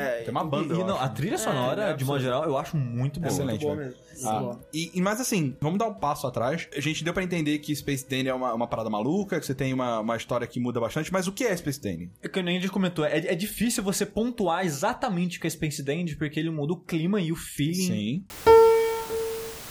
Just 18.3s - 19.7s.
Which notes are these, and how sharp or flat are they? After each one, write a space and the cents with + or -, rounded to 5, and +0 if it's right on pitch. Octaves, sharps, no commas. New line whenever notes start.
A4 +45
A4 +40